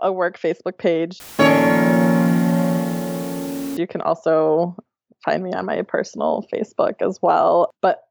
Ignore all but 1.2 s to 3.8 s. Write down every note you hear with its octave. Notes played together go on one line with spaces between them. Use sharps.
A#2 D#3 F3 C#4 A4 C#5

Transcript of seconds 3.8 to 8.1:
You can also find me on my personal Facebook as well, but